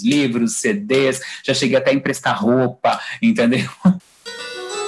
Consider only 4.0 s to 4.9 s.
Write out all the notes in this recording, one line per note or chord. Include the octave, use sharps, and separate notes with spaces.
A#4 B4
D4 B4
F#4
G#4 A4 F#5 B5